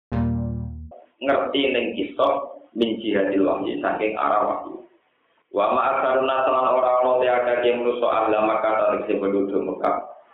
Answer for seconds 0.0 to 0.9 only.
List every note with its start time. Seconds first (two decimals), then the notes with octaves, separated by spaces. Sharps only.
0.12 D#2 A#2 G3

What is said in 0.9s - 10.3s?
ngerti ning kisah min jihadil wahyi saking arah wahyu. Wa ma asaruna salan ora ana te akeh menusa ahla Makkah tegese penduduk Mekah.